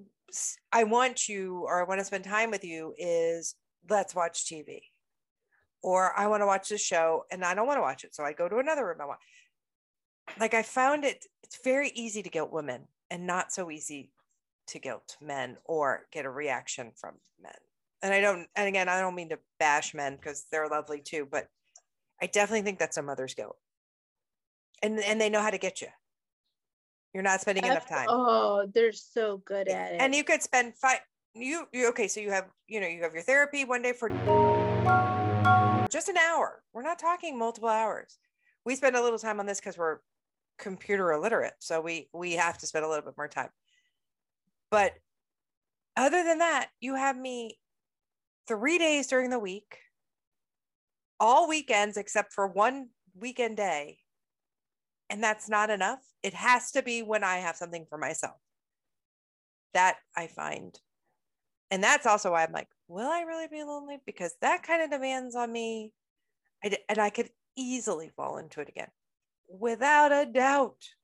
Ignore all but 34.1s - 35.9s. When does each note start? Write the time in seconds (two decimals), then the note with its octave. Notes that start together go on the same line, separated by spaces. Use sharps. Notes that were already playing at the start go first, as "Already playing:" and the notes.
Already playing: F#2 A#2
34.26 G#4 D#5 A#5
34.86 G#2 F#5 C#6 F6
35.45 A#2 F#5 C#6 F6